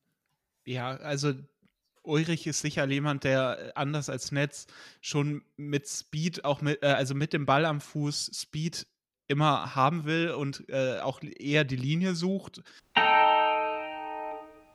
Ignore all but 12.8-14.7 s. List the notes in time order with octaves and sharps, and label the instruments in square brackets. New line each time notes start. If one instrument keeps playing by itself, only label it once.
[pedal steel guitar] D#4 A4 G5 A#5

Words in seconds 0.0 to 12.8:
Ja, also Ulrich ist sicher jemand, der anders als Netz schon mit Speed, auch mit, äh, also mit dem Ball am Fuß Speed immer haben will und äh, auch eher die Linie sucht,